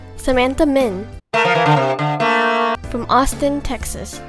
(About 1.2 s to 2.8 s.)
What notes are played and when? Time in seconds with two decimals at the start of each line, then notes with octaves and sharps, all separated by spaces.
1.34 A3 A#4
1.45 F3
1.55 E3
1.66 D3
1.76 C3
1.99 D3
2.20 A3 A#3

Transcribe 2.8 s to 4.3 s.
from Austin, Texas,